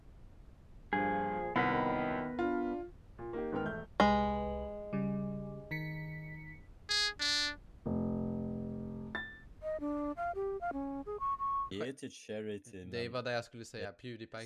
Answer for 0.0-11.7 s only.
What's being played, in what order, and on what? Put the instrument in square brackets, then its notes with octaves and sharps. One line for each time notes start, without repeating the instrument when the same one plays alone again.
[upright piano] G2 [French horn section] A#2 F3 [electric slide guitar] G#4
[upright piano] C2 [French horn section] F#2 A#2 D#3 [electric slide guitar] B3 A#4 B4
[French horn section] D4 [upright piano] F4
[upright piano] A#2
A#3 D#4 G4
G#2 D#3 B3 A#4 G5 F6
E1 A3 G6
[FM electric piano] C2 B4 [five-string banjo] G#3
[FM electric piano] C#3 G3
D#3 B6 C#7
[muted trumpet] G#4
D4
[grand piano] F1
A6
[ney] D#5
D4
F5
G4
F5
C#4
G#4
C#6
C#6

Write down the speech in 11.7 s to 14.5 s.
ger till charity. Det var det jag skulle säga, Pewdiepie